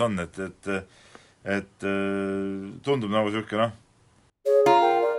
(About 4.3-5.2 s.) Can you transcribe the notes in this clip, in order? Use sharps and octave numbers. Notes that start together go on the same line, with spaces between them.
G#4 C#5
F4 A#5
A#4 G5
D5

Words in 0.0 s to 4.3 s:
on, et, et et tundub nagu niisugune noh,